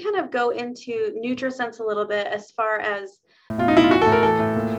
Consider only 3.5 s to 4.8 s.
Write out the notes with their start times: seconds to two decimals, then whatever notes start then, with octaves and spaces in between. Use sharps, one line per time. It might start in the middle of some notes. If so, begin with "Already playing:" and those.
Already playing: A2
3.58 B2 F4
3.68 D#4
3.75 B2 E4
3.84 F4
3.91 E3 F#4
4.01 A4
4.06 A2
4.12 A#4
4.23 E3 A4
4.39 A2
4.55 A#2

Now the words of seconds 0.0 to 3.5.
kind of go into NutriSense a little bit as far as